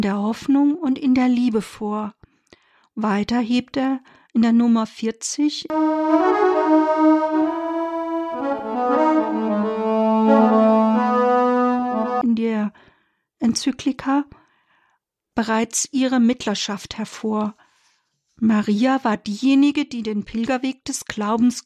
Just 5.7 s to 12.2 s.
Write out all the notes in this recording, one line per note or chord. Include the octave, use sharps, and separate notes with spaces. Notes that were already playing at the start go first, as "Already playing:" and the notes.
Already playing: D#4
E4
F#4
A4
G#4
F#4
D#4
F#4
E4
B3
C#4
A3
A3
B3
C#4
D#4
A3
A3
G#3
A3
C#4
B3
A3
B3
B3
A3
B3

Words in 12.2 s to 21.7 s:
in der Enzyklika bereits ihre Mittlerschaft hervor. Maria war diejenige, die den Pilgerweg des Glaubens